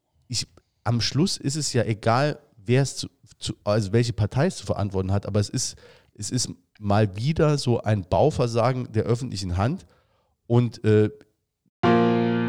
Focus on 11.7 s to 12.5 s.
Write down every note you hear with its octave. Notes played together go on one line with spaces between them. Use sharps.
A#2 F3 A#3 F5